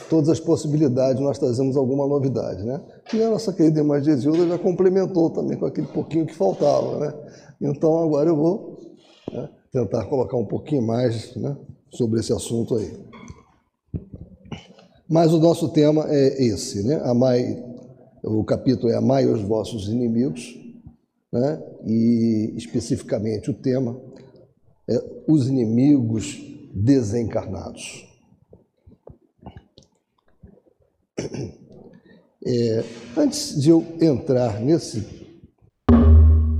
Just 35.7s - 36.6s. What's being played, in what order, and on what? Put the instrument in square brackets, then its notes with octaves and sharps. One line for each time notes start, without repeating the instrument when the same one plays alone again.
[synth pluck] D#2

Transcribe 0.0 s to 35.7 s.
Todas as possibilidades, nós trazemos alguma novidade, né? E a nossa querida irmã Gesilda já complementou também com aquele pouquinho que faltava, né? Então, agora eu vou né, tentar colocar um pouquinho mais né, sobre esse assunto aí. Mas o nosso tema é esse, né? Amai, o capítulo é Amai os vossos inimigos, né? E especificamente o tema é os inimigos desencarnados. É, antes de eu entrar nesse